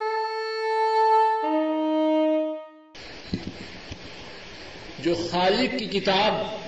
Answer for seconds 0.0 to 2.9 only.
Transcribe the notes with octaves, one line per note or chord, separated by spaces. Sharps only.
A4
D#4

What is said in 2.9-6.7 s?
جو خالق کی کتاب